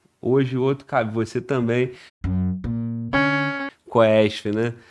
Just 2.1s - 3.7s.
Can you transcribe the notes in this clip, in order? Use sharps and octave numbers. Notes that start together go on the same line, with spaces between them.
F#2
A#2
D3 C#4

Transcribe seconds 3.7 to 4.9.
Coesp, né?